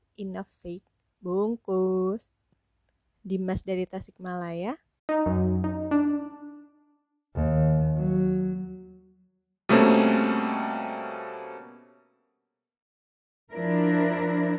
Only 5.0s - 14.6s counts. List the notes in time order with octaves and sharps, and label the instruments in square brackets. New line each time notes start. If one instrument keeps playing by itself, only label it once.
[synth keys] D#4
F#2
D#4
D4
[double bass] D#2
F#3
[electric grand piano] B2 G3 A3 A#3 C4 C#4
[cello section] F3 D4 E4 A#4